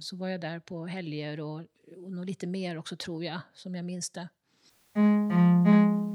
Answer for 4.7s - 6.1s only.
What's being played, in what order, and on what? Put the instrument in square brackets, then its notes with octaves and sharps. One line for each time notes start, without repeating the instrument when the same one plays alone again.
[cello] G#3
F3
G#3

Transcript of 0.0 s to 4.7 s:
Så var jag där på helger och, och lite mer också tror jag, som jag minns det.